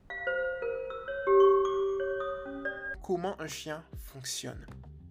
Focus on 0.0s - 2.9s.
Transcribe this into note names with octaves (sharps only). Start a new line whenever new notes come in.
F5
C5
A#4
E6
C#5
G4
C#6
D6
C#5
D#6
C#4
D5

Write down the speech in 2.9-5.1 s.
Comment un chien fonctionne?